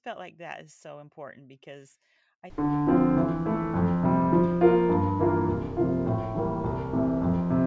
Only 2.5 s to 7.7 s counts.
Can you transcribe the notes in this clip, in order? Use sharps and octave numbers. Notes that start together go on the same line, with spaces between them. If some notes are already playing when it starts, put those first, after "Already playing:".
D3
F3 C4 F4
E3
A3 E4
F2
C3 G3
F3
A#3 F4 A#4
G2
E3 A#3 F4 A#4
C2
C3 F3 A#3 F4
A2
E3 G3 A#3
C2
C3 E3 A3
F2
C3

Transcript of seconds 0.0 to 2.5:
felt like that is so important because I